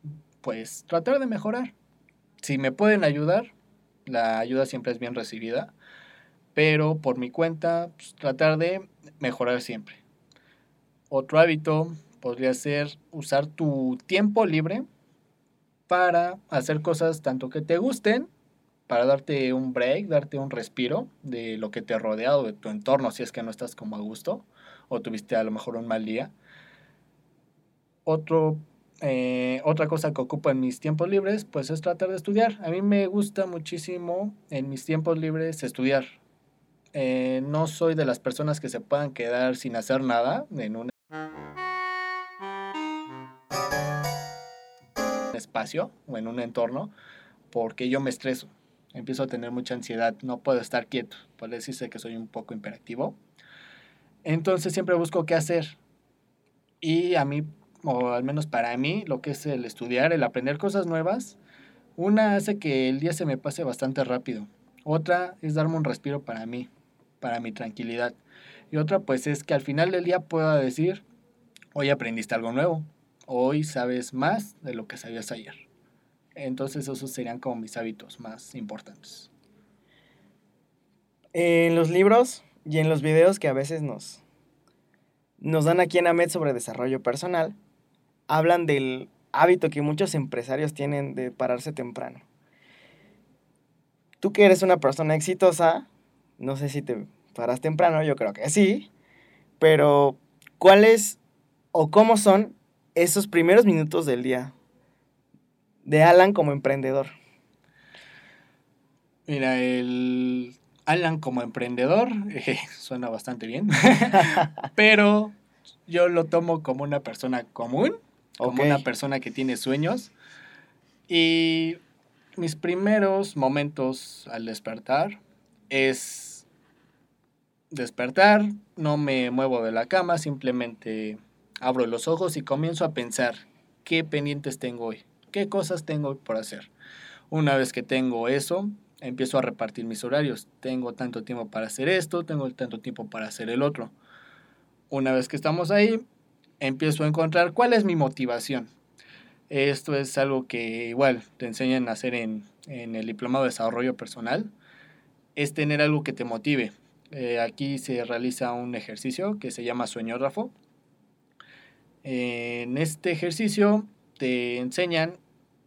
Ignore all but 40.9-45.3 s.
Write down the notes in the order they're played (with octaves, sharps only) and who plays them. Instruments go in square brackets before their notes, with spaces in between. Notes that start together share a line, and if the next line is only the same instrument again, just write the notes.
[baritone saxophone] D#3
D2
F#4
G3
D#4
C3
[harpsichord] C#3 G3 F#4 G4 A5 D#6
D3 F#3 D5 G#5
B4 F5 F#5 A#5
G#3 A3 C4 D4 G#4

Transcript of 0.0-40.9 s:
pues tratar de mejorar. Si me pueden ayudar, la ayuda siempre es bien recibida, pero por mi cuenta pues, tratar de mejorar siempre. Otro hábito podría ser usar tu tiempo libre para hacer cosas tanto que te gusten, para darte un break, darte un respiro de lo que te ha rodeado, de tu entorno, si es que no estás como a gusto o tuviste a lo mejor un mal día. Otro, eh, otra cosa que ocupo en mis tiempos libres, pues es tratar de estudiar. A mí me gusta muchísimo en mis tiempos libres estudiar. Eh, no soy de las personas que se puedan quedar sin hacer nada en un